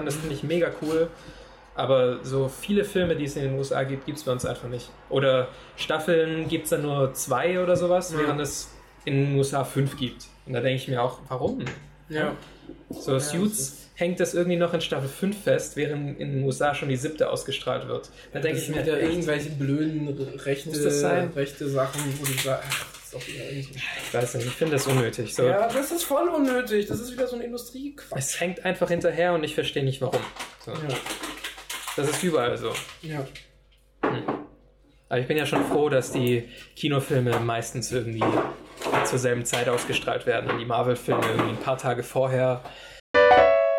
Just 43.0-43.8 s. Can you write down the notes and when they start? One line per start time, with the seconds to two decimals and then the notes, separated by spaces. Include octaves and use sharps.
43.14 B4 D5
43.31 F#5
43.37 C#5 E5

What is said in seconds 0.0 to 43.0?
Das finde ich mega cool. Aber so viele Filme, die es in den USA gibt, gibt es bei uns einfach nicht. Oder Staffeln gibt es dann nur zwei oder sowas, Ja. während es in den USA fünf gibt. Und da denke ich mir auch, warum? Ja. So Suits hängt das irgendwie noch in Staffel 5 fest, während in den USA schon die siebte ausgestrahlt wird. Da denke ich mir, ja irgendwelche blöden rechte, rechte Sachen, wo du sagst, ach, das ist doch wieder irgendwie. ich weiß nicht, ich finde das unnötig. So, Ja, das ist voll unnötig. Das ist wieder so ein Industriequatsch. Es hängt einfach hinterher und ich verstehe nicht warum. So. Ja. Das ist überall so. ja. Aber ich bin ja schon froh, dass die Kinofilme meistens irgendwie zur selben Zeit ausgestrahlt werden und die Marvel-Filme irgendwie ein paar Tage vorher.